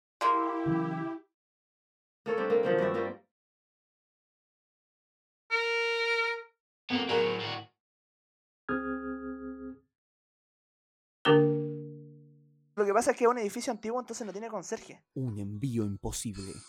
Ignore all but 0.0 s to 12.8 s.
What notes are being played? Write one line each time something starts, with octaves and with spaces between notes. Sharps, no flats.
G#3 A#3 E4 G4
C#3 E3 F#3
A#3 A4 C#5
G3 C4 D4
A#3
D#3 F3 F#3 C4
G2 F#4 D5 E5
G3 A#3 F4 A#4
A#4
F2 A#3 B3
A2 F#3 G#4 A#4
A2 F#4
C#2 C4 G#4 D#6 F6 G#6
D3 A#3 D4 G4 A#4 D6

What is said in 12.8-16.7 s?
lo que pasa es que es un edificio antiguo, entonces no tiene conserje. un envío imposible.